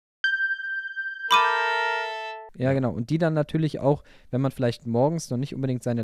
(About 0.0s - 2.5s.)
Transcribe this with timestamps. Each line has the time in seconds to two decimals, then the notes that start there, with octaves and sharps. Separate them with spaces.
0.24 G6
1.31 A4 A#4 E5 B5 D6 D#7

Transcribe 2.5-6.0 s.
ja genau, und die dann natürlich auch, wenn man vielleicht morgens noch nicht unbedingt seine